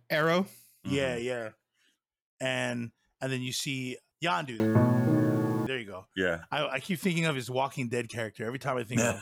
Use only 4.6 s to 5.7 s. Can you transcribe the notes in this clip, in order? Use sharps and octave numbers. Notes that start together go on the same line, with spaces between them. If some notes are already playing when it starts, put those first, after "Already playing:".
Already playing: A2
B2
D#3